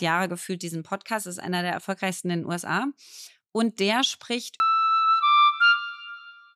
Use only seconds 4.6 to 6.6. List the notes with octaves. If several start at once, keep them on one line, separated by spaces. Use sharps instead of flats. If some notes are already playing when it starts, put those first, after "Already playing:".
Already playing: E6
D6
F6